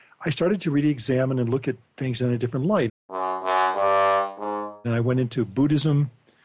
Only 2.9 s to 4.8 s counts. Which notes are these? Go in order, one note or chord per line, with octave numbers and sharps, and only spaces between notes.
F#2
F#2
G2
G#2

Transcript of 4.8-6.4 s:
And I went into Buddhism,